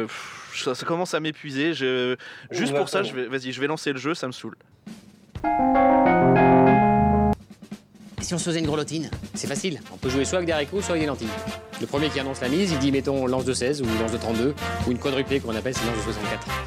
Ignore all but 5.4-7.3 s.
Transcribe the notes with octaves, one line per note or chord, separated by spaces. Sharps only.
D#4 F5 G#5
C4
C4 C#5 F5
D#4
F3 D#5 F#5
C3
C3 F5 G#5
C3
G#3 F5 G#5
G#3
D#2
G#3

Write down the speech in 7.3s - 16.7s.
Et si on se faisait une grelottine C'est facile. On peut jouer soit avec des haricots, soit avec des lentilles. Le premier qui annonce la mise, il dit mettons lance de 16 ou lance de 32 ou une quadruplée qu'on appelle c'est lance de 64.